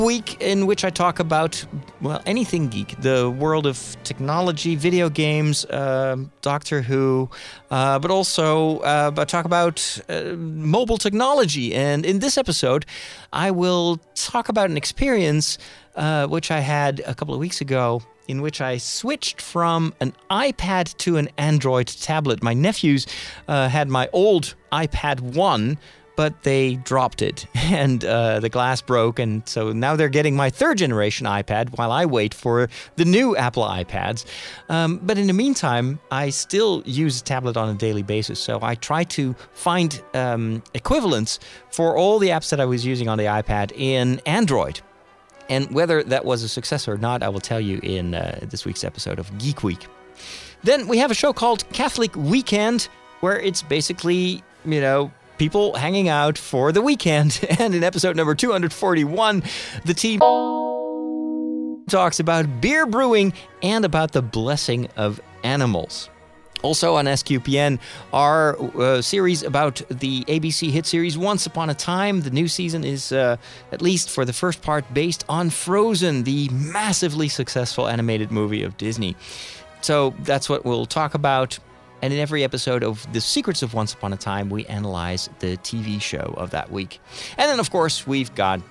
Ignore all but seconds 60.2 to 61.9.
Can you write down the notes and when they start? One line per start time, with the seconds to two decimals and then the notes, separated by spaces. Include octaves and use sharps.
60.21 B3 D#4